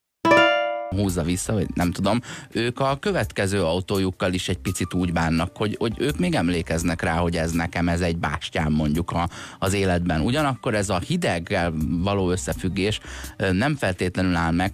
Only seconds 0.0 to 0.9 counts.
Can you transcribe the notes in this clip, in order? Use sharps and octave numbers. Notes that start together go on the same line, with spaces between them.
E4
D5
F5